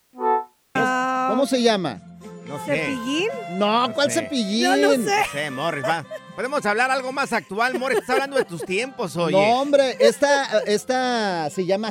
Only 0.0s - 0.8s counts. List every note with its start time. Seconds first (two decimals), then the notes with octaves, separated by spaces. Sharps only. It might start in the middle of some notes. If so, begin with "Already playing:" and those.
0.16 B3 F#4 A4